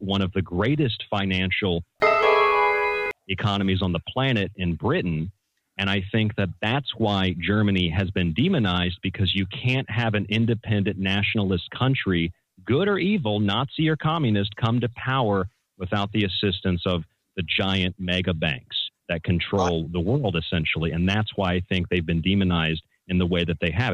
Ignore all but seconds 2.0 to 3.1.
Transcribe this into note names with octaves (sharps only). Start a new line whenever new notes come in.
A4 D#5 E5 D#6 C7
G#4 B4 D5 G#5 C#6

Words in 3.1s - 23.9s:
economies on the planet in Britain. And I think that that's why Germany has been demonized because you can't have an independent nationalist country, good or evil, Nazi or communist, come to power without the assistance of the giant mega banks that control the world essentially. And that's why I think they've been demonized in the way that they have.